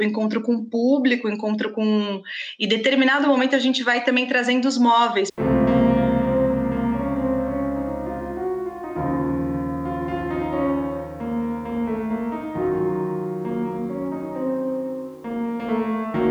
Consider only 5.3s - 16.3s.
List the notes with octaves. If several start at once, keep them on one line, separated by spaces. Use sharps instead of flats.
C#2 C3 F3 A3
A#3
A#3
C4
A#3
A#3
C#4
C4
C#4
D#4
F4
F#4
F4
D#4
D#2 C#3 F3 F4
F4
F4
D#4
C#4
A#3
A#3
A3
A#3
D#4
F#2 D#3 F#3 F4
A#3
A#3
C#4
D#4
C4
A#3
A#3
A3
D#3 F#3 A#3